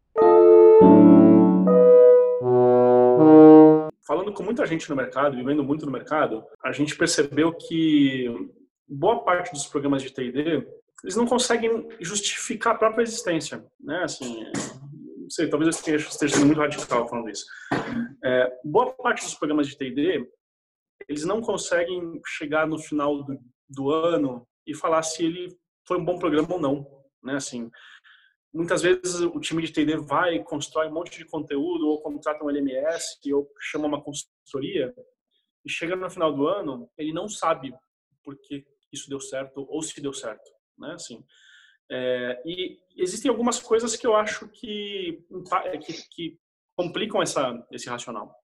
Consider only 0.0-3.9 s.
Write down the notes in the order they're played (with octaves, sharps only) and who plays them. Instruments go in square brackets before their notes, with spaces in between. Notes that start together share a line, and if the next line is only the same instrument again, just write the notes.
[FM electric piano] F4 D#5 [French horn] A4
[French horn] A2 [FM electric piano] F#3 C#4 D4
[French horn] B4 [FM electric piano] D#5
[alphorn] B2
D#3